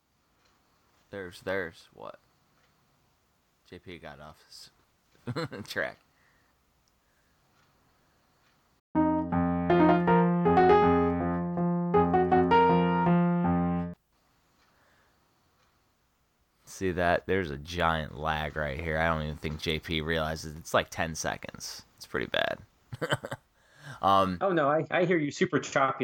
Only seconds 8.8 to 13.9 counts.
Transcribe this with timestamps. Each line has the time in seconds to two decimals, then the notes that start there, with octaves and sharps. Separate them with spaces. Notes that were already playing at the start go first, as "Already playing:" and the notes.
8.95 F2 D#4
9.32 F2
9.70 F3 F4
9.80 D#4
9.89 F4
10.07 F3 A#4
10.45 F2 G#4
10.57 F#4
10.69 G#4
10.82 F2
11.20 F3
11.57 F3
11.94 F2 G#4
12.14 F#4
12.31 F2 F#4
12.51 A#4
12.69 F3
13.06 F3
13.44 F2